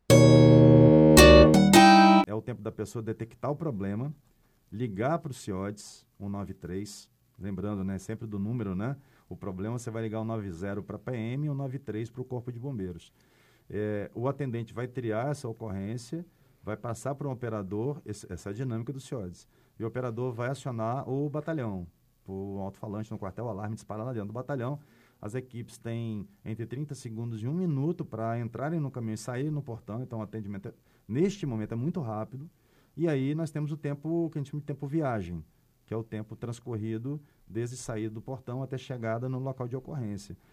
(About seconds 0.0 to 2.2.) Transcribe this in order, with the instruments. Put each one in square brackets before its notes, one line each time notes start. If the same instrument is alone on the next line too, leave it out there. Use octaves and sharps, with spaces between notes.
[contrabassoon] D#2 [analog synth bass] B2 [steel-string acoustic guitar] C#5
[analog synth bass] C#2 [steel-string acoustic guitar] F#4 D5
[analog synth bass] G3 [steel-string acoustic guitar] F#5
[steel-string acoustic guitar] D#4 E4 G5